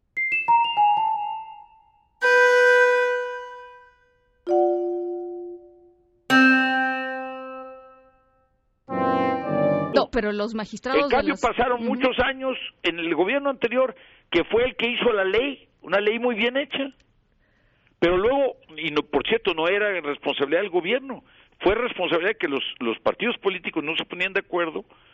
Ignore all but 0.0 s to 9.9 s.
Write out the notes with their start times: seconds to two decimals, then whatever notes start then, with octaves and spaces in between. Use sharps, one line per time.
0.17 C7
0.32 E7
0.48 A#5
0.64 F7
0.77 G#5
0.97 A5
2.22 B4 G6
4.47 F4 D5 F#5
6.30 C4
8.90 F#2 A#2 E3 C4
9.44 G1 D#3 C#4 D5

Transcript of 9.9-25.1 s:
No, pero los magistrados. En cambio, pasaron uh -huh. muchos años en el gobierno anterior, que fue el que hizo la ley, una ley muy bien hecha. Pero luego, y no, por cierto, no era responsabilidad del gobierno, fue responsabilidad de que los, los partidos políticos no se ponían de acuerdo